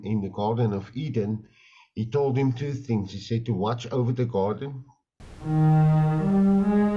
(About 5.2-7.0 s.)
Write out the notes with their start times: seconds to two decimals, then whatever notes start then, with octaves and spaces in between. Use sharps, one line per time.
5.41 D#3
6.25 G3
6.65 G#3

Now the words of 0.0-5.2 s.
in the Garden of Eden, He told him two things. He said to watch over the garden.